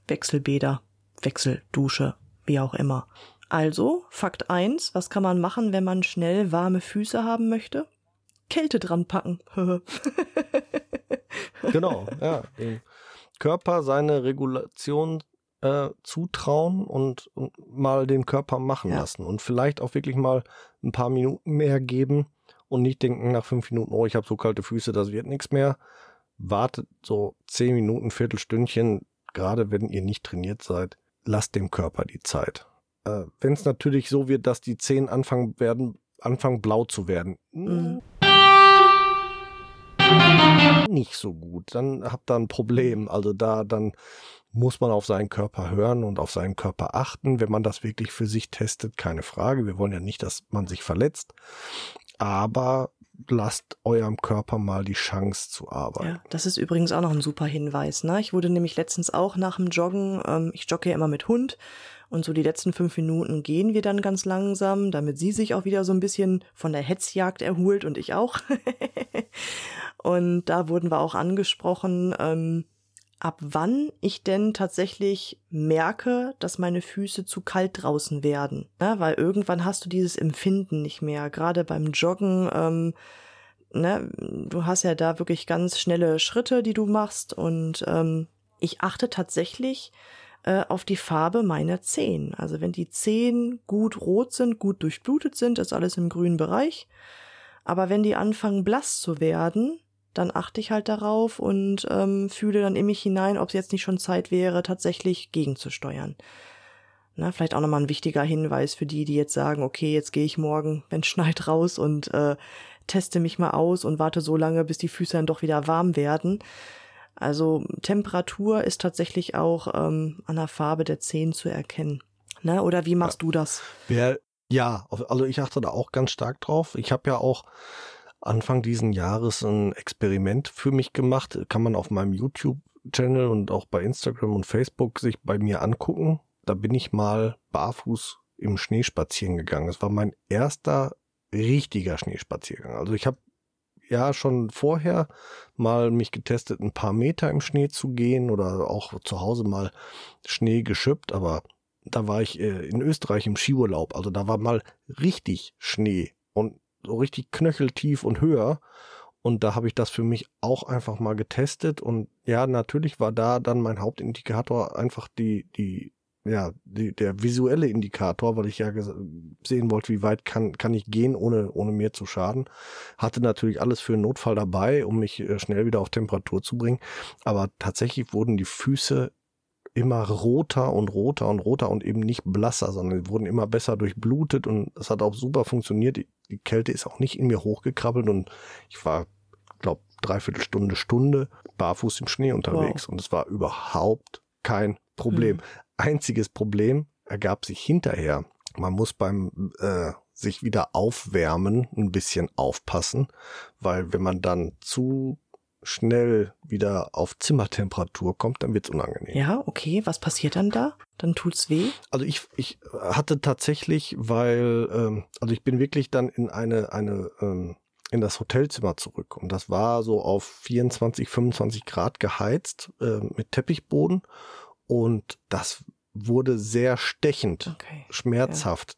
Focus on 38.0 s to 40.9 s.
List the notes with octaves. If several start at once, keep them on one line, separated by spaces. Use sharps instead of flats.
G4
G4
F4
D#4
D4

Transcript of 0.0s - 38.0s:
Wechselbäder, Wechseldusche, wie auch immer. Also, Fakt eins: was kann man machen, wenn man schnell warme Füße haben möchte? Kälte dran packen. genau, ja. Den Körper seine Regulation äh, zutrauen und, und mal den Körper machen ja. lassen und vielleicht auch wirklich mal ein paar Minuten mehr geben und nicht denken nach fünf Minuten, oh, ich habe so kalte Füße, das wird nichts mehr. Wartet so zehn Minuten, Viertelstündchen, gerade wenn ihr nicht trainiert seid, lasst dem Körper die Zeit. Äh, wenn es natürlich so wird, dass die Zehen anfangen werden, anfangen blau zu werden, mhm.